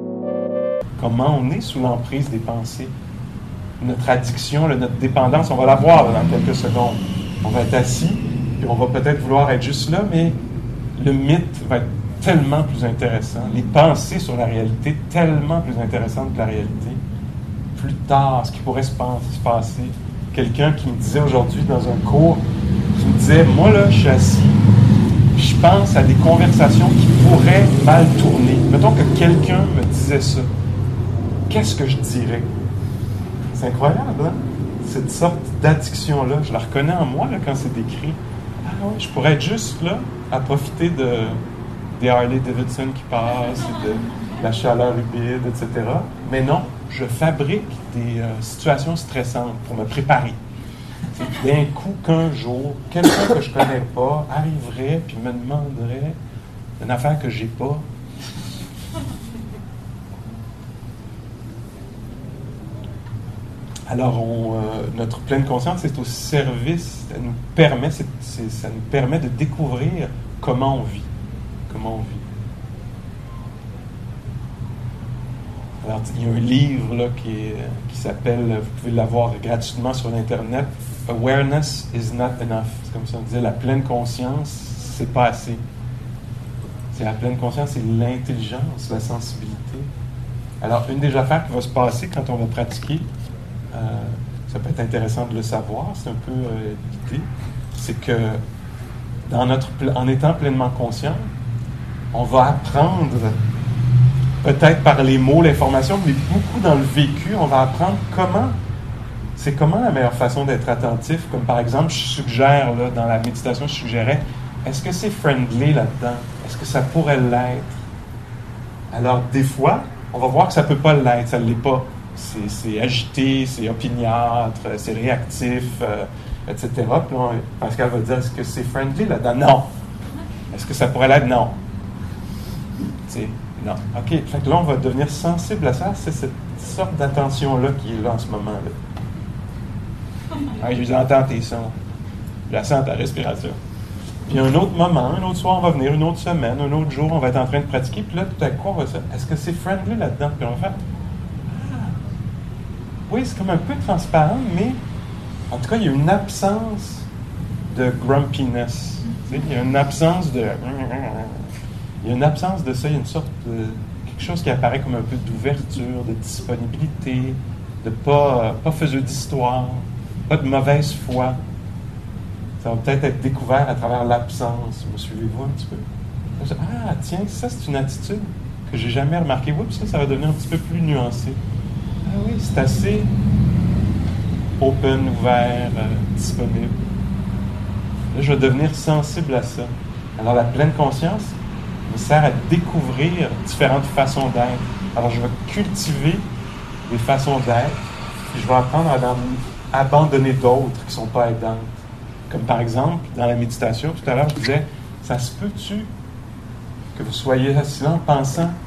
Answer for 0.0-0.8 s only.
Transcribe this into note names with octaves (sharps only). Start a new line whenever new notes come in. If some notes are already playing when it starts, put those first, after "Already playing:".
Already playing: A2 F#3 B3
C5 D5
C5 D5